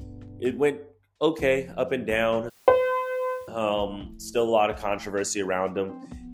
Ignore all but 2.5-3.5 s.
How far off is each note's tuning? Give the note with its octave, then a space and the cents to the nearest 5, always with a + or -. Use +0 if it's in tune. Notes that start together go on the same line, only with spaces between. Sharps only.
C5 -45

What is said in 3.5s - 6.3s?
Um, still a lot of controversy around him.